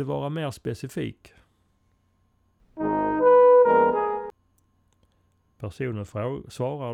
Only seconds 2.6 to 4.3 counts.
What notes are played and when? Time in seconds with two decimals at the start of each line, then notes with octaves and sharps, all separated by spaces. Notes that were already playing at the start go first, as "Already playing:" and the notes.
2.78 G#1 G#2 D#3 G#3 D#4
3.21 B4
3.64 A#1 A#2 G#3 B3 A#4
3.92 G#4